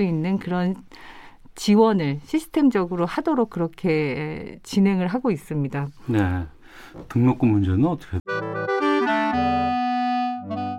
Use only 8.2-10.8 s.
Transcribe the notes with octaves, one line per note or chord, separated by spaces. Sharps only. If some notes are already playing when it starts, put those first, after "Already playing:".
A2 E3 G3 G4 B4
E4 A4
G4 B4
G4 B4
D4 G4
B3
A3 D4
E2 D3 G3 B3
G2 G3
A3
B3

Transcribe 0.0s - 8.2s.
있는 그런 지원을 시스템적으로 하도록 그렇게 진행을 하고 있습니다. 네. 등록금 문제는 어떻게